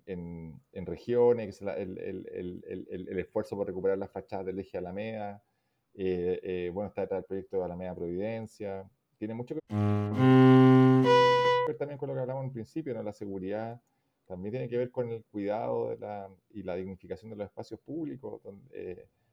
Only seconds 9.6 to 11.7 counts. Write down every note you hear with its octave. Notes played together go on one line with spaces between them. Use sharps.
G#2
C3
B4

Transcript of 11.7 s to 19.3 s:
ver también con lo que hablamos en principio, ¿no? la seguridad, también tiene que ver con el cuidado de la, y la dignificación de los espacios públicos, donde,